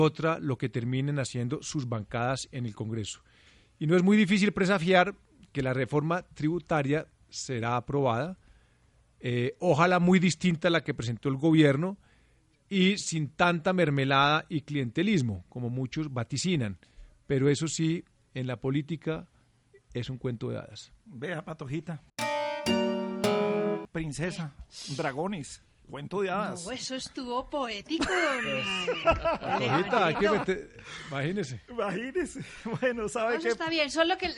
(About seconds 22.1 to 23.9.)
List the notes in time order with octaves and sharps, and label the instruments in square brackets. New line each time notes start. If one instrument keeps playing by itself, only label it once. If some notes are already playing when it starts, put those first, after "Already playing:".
[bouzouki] D4 D#4
[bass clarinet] G3 [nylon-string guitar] A#3 F#4 D5 [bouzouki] A#5
[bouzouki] E3 F#3 [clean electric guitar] G#3